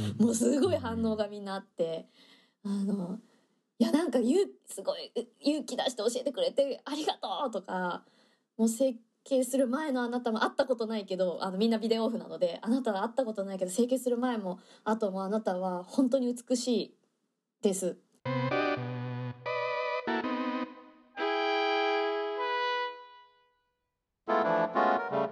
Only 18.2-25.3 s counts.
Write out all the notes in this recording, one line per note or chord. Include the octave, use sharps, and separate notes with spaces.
C3 B3 C5
D4 F#4 G4 D5 D#5
B2
B4 D5 D#5
A#3 E4 F#4 A4
B3 C4 D#4
E4 G#4 G5
B4
G#3 A3 B3 E4 F4 A4
E3 F3 A3 D4 E4
G#3 A3 B3 C#4 F4 F#4
A#4
C#3 G3 A3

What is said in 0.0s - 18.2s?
もうすごい反応がみんなあってあのいやなんか勇すごい勇気出して教えてくれてありがとうとかもう整形する前のあなたも会ったことないけどあのみんなビデオオフなのであなたは会ったことないけど整形する前も後もあなたは本当に美しいです。